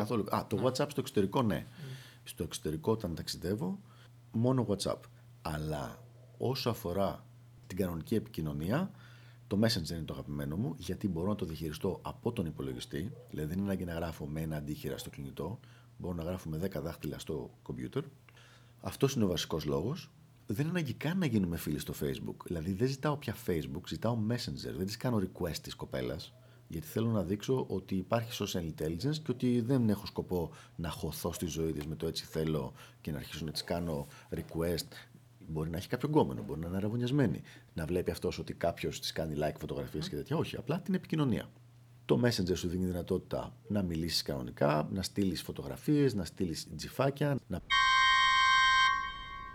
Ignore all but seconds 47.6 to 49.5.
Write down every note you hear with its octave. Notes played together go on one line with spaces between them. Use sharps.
C6 C#6 G6 A#6